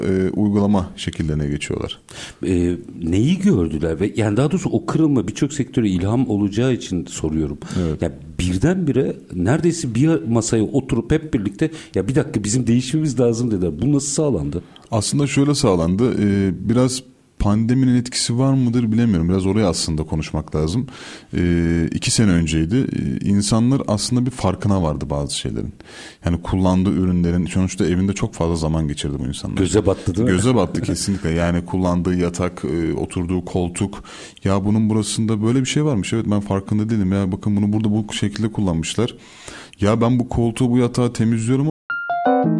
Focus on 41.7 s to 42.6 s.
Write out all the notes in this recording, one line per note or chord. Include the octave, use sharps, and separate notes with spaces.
F6
F5
C4 B4 D5 F#5
E3 A3 D#4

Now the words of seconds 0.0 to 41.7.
e, uygulama şekillerine geçiyorlar. E, neyi gördüler ve yani daha doğrusu o kırılma birçok sektöre ilham olacağı için soruyorum. Evet. Yani birdenbire neredeyse bir masaya oturup hep birlikte ya bir dakika bizim değişmemiz lazım dediler. Bu nasıl sağlandı? Aslında şöyle sağlandı. E, biraz pandeminin etkisi var mıdır bilemiyorum. Biraz oraya aslında konuşmak lazım. Ee, iki sene önceydi. Ee, insanlar aslında bir farkına vardı bazı şeylerin. Yani kullandığı ürünlerin sonuçta evinde çok fazla zaman geçirdi bu insanlar. Göze battı değil mi? Göze battı kesinlikle. Yani kullandığı yatak, e, oturduğu koltuk. Ya bunun burasında böyle bir şey varmış. Evet ben farkında değilim. Ya bakın bunu burada bu şekilde kullanmışlar. Ya ben bu koltuğu bu yatağı temizliyorum